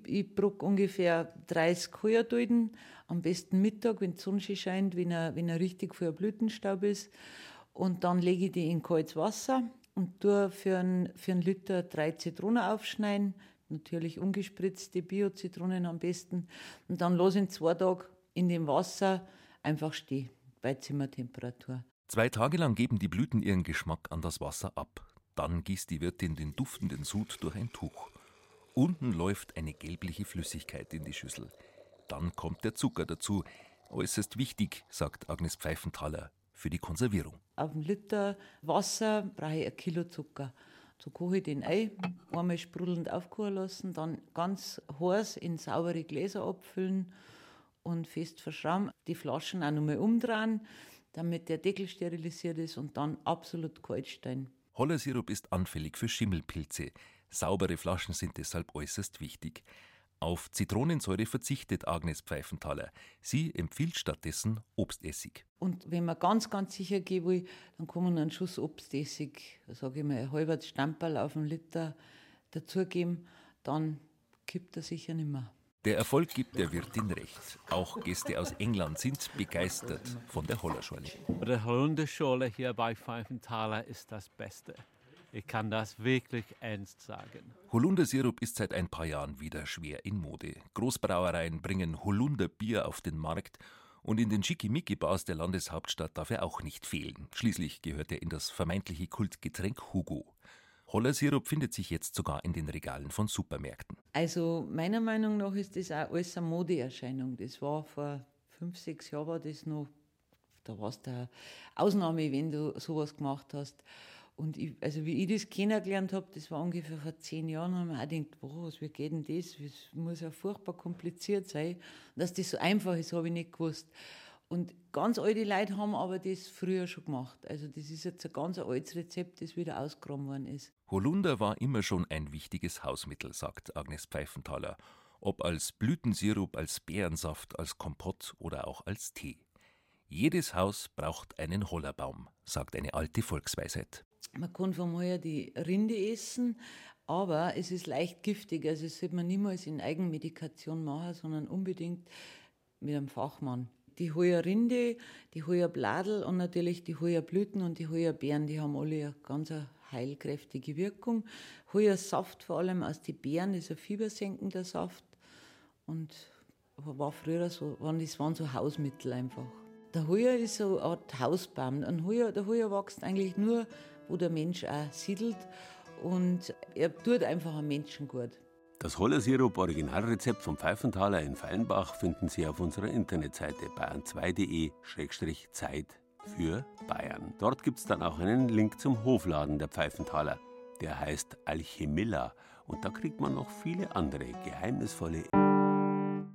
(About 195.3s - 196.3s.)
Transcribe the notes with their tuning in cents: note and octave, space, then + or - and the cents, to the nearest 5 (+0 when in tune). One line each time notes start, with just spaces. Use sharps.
D3 +15 G3 +0